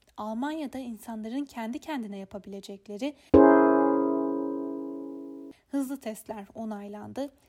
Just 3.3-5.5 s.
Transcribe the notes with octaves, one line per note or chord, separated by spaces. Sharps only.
C#4 E4 G#4 A#4 C5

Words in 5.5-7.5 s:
hızlı testler onaylandı.